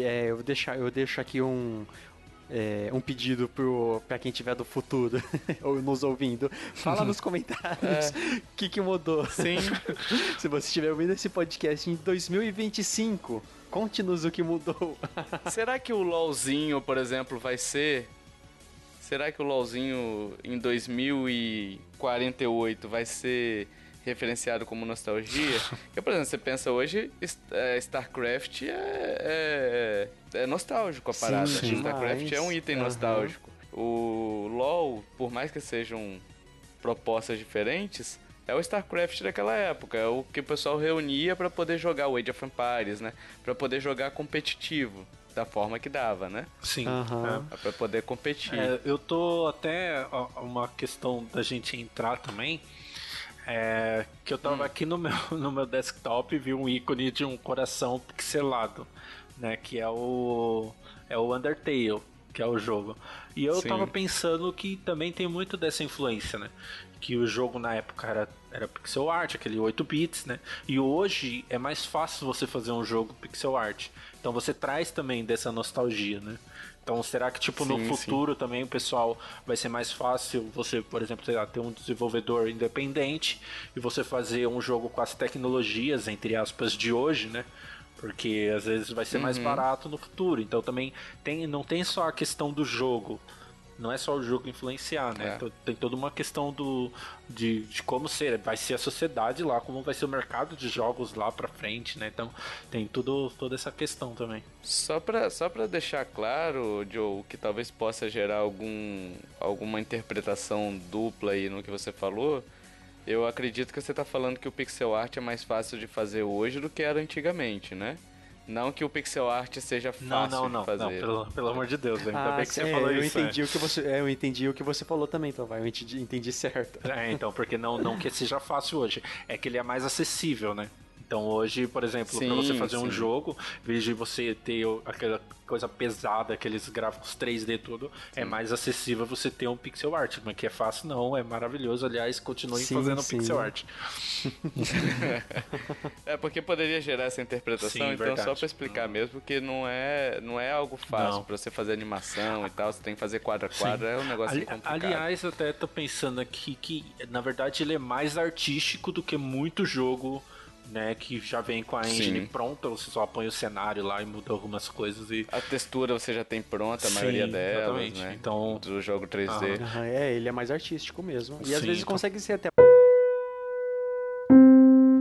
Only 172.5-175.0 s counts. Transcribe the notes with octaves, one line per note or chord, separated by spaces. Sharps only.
B4
C4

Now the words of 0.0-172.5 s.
é, eu, vou deixar, eu deixo aqui um, é, um pedido pro, pra quem tiver do futuro ou nos ouvindo. Fala nos comentários o que, que mudou. Sim. Se você estiver ouvindo esse podcast em 2025, conte-nos o que mudou. Será que o LOLzinho, por exemplo, vai ser. Será que o LOLzinho em 2048 vai ser referenciado como nostalgia? Porque, por exemplo, você pensa hoje, é, StarCraft é, é, é nostálgico a parada. sim. StarCraft é um item Aham. nostálgico. O LoL, por mais que sejam propostas diferentes, é o StarCraft daquela época, é o que o pessoal reunia pra poder jogar o Age of Empires, né? Pra poder jogar competitivo, da forma que dava, né? Sim. Aham. é. Pra poder competir. É, eu tô até ó, uma questão da gente entrar também. É, que eu tava aqui no meu, no meu desktop e vi um ícone de um coração pixelado, né? Que é o é o Undertale, que é o jogo. E eu Sim. tava pensando que também tem muito dessa influência, né? Que o jogo na época era, era pixel art, aquele 8 bits, né? E hoje é mais fácil você fazer um jogo pixel art. Então você traz também dessa nostalgia, né? Então será que tipo no Sim, sim. futuro também o pessoal vai ser mais fácil você, por exemplo, sei lá, ter um desenvolvedor independente e você fazer um jogo com as tecnologias entre aspas de hoje, né? Porque às vezes vai ser Uhum. mais barato no futuro. Então também tem, não tem só a questão do jogo. Não é só o jogo influenciar, né? É. Então, Tem toda uma questão do de, de como ser, vai ser a sociedade lá, como vai ser o mercado de jogos lá pra frente, né? Então tem tudo, toda essa questão também. Só pra, só pra deixar claro, Joe, que talvez possa gerar algum, alguma interpretação dupla aí no que você falou, eu acredito que você tá falando que o pixel art é mais fácil de fazer hoje do que era antigamente, né? Não que o pixel art seja fácil Não, não, não, de fazer. não, pelo, pelo amor de Deus, ainda Ah, bem que você é, falou eu isso. entendi é. o que você, é, eu entendi o que você falou também, então vai, eu entendi, entendi certo. É, então, porque não, não que seja fácil hoje, é que ele é mais acessível, né? Então hoje, por exemplo, Sim, pra você fazer um sim. jogo, em vez de você ter aquela coisa pesada, aqueles gráficos 3D tudo, é mais acessível você ter um pixel art, mas que é fácil não, é maravilhoso, aliás, continuem Sim, fazendo sim. pixel art. É porque poderia gerar essa interpretação, Sim, então verdade. só pra explicar mesmo que não é, não é algo fácil pra você fazer animação e tal, você tem que fazer quadro a quadro, é um negócio Ali- complicado. aliás, eu até tô pensando aqui que, na verdade, ele é mais artístico do que muito jogo, né? Que já vem com a engine Sim. pronta, você só põe o cenário lá e muda algumas coisas e. a textura você já tem pronta, a Sim, maioria delas, exatamente. né? Então- do jogo 3D. Aham, é, ele é mais artístico mesmo. E às Sim, vezes então. consegue ser até